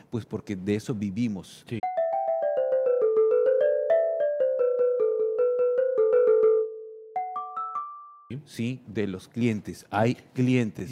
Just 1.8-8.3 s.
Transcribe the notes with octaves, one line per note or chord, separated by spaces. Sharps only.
F#5
E5
G5
E5
D5
C5
C5
B4
A4
A4
B4
C5
D5
E5
D5
C5
B4
B4
A4
A4
B4
B4
C5
A4
B4
A4
A4
F#5
D6
E6
D6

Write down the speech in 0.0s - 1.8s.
Pues porque de eso vivimos,